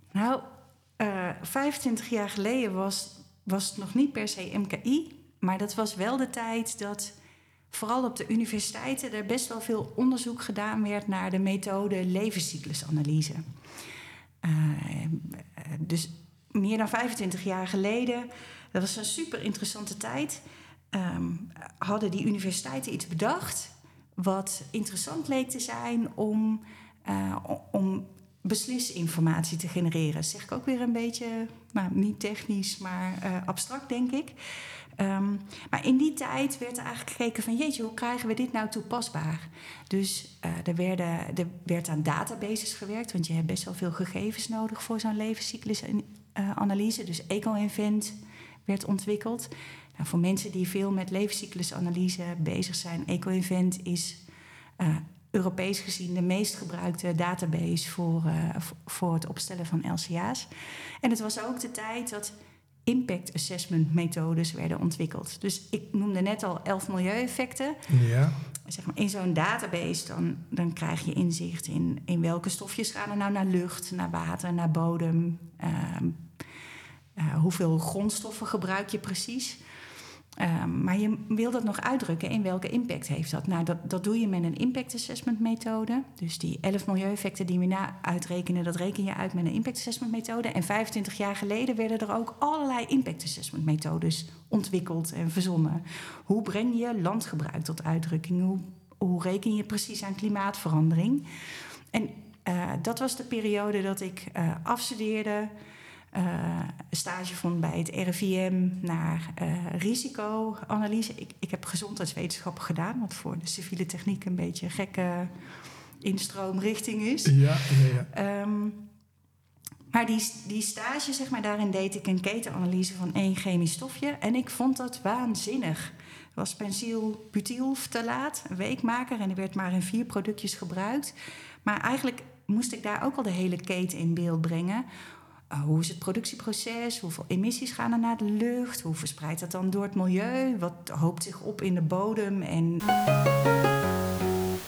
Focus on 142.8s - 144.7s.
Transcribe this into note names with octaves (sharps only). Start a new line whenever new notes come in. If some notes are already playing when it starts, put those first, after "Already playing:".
Already playing: G#3
F#5
C#3 D#5
C#5
C#4 A#4
G#4
F#2
F#2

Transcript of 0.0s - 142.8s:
Nou, 25 jaar geleden was, was het nog niet per se MKI. Maar dat was wel de tijd dat vooral op de universiteiten er best wel veel onderzoek gedaan werd naar de methode levenscyclusanalyse. dus meer dan 25 jaar geleden, dat was een super interessante tijd, um, hadden die universiteiten iets bedacht wat interessant leek te zijn om, uh, om beslisinformatie te genereren. zeg ik ook weer een beetje, nou, niet technisch, maar uh, abstract denk ik. Um, maar in die tijd werd er eigenlijk gekeken van... jeetje, hoe krijgen we dit nou toepasbaar? Dus uh, er, werden, er werd aan databases gewerkt... want je hebt best wel veel gegevens nodig voor zo'n levenscyclus uh, analyse. Dus EcoInvent werd ontwikkeld. Nou, voor mensen die veel met levenscyclusanalyse bezig zijn, EcoInvent is uh, Europees gezien de meest gebruikte database voor, uh, voor het opstellen van LCA's. En het was ook de tijd dat impact assessment methodes werden ontwikkeld. Dus ik noemde net al elf milieueffecten. Ja. Zeg maar, in zo'n database dan, dan krijg je inzicht in, in welke stofjes gaan er nou naar lucht, naar water, naar bodem. Uh, Uh, hoeveel grondstoffen gebruik je precies? Um, maar je wil dat nog uitdrukken in welke impact heeft dat. Nou, dat, dat doe je met een impact assessment methode. Dus die 11 milieueffecten die we na uitrekenen, dat reken je uit met een impact assessment methode. En 25 jaar geleden werden er ook allerlei impact assessment methodes ontwikkeld en verzonnen. Hoe breng je landgebruik tot uitdrukking? Hoe, hoe reken je precies aan klimaatverandering? En uh, dat was de periode dat ik uh, afstudeerde stage vond bij het RIVM naar uh, risicoanalyse. Ik, ik heb gezondheidswetenschappen gedaan, wat voor de civiele techniek een beetje een gekke instroomrichting is. Ja, ja, ja. Um, maar die, die stage, zeg maar, daarin deed ik een ketenanalyse van één chemisch stofje. En ik vond dat waanzinnig. Het was benzylbutylftalaat, een weekmaker. En die werd maar in vier productjes gebruikt. Maar eigenlijk moest ik daar ook al de hele keten in beeld brengen hoe is het productieproces? Hoeveel emissies gaan er naar de lucht? Hoe verspreidt dat dan door het milieu? Wat hoopt zich op in de bodem en